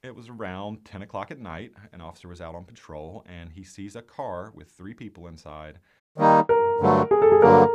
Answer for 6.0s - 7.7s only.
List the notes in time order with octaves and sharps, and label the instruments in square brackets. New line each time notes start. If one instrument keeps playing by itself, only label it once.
[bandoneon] D#3 G3 A#3 D#4
[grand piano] A#4
[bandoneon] G2 D3 F#3 A3
[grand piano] G#4
A4
G#4
[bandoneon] G2 D3 F#3 A#3 [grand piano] A#4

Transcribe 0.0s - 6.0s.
It was around 10 o'clock at night. An officer was out on patrol, and he sees a car with three people inside